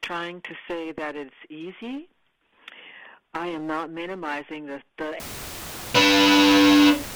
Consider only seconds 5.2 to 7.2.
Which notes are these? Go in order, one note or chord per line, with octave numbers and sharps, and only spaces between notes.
D4 B4